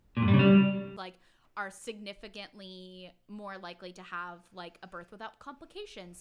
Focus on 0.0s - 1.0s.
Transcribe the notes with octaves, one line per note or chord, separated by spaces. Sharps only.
A#2
G2
G3
C#3
G3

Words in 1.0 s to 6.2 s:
like are significantly more likely to have like a birth without complications,